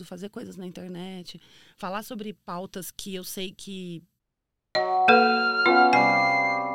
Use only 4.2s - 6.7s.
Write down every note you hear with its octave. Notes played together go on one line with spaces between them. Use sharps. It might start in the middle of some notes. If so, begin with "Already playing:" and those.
F#3 D#5
A#3 A4 B4 B5 F6
B3 C#4 F4 F5
C3 G3 G4 G#5 C7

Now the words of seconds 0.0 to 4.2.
fazer coisas na internet, falar sobre pautas que eu sei que